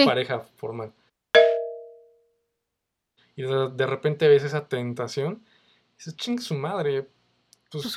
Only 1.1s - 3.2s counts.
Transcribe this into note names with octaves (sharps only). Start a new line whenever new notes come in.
A#4 D#5 E5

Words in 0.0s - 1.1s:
pareja formal.